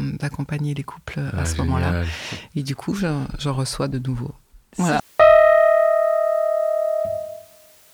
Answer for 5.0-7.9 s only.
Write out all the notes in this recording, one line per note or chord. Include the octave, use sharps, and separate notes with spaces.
D#5 E5